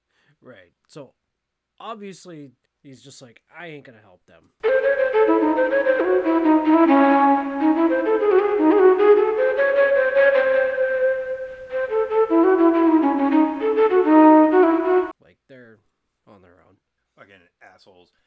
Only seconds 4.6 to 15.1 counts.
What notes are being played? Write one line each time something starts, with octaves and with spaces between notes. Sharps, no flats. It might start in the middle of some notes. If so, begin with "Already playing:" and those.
A4
C5
C#5
C5
A4
E4
D#4
C5
C#5
C5
E4
F#4
E4
D#4
D#4
E4
C#4
D#4
E4
C5
A4
G#4
F#4
G#4
D#4
G#4
F#4
G#4
A4
C5
C#5
C#5
C5
C#5
C5
C5
A4
A4
E4
F#4
E4
E4
D#4
C#4
C#4
D#4
A4
A4
F#4
D#4
F#4
E4
F#4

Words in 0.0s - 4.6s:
Right. So obviously he's just like, I ain't gonna help them.